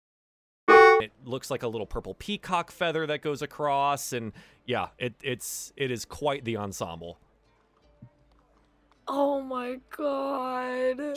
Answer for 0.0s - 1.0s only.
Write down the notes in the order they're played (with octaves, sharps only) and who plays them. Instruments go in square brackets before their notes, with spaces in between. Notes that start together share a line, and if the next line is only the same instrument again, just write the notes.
[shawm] F#4 [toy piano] G4 A4 G5